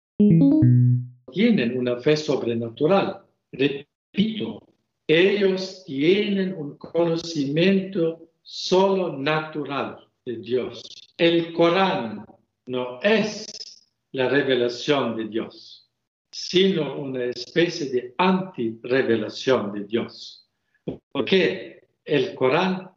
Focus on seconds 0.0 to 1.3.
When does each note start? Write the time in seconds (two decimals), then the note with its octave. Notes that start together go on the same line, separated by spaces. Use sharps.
0.20 G#3
0.30 E3
0.41 C#4
0.52 D#4
0.62 B2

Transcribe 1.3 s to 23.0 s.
tienen una fe sobrenatural. Repito, ellos tienen un conocimiento solo natural de Dios. El Corán no es la revelación de Dios, sino una especie de anti-revelación de Dios. Porque el Corán